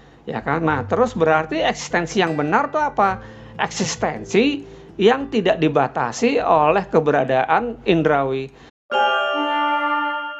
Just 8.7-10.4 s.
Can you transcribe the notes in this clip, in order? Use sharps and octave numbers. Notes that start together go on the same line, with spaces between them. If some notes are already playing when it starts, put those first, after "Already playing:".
G4 C5 D5 E5 G#5 F6 F7 G7
D4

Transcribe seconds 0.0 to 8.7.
Ya kan? Nah, terus berarti eksistensi yang benar itu apa? Eksistensi yang tidak dibatasi oleh keberadaan indrawi